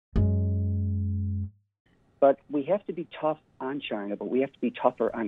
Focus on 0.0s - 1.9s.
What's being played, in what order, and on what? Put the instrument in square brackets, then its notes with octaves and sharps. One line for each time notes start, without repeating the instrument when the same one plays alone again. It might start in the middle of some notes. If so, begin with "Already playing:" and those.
[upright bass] F#2 G#3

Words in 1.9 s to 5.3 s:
But we have to be tough on China, but we have to be tougher on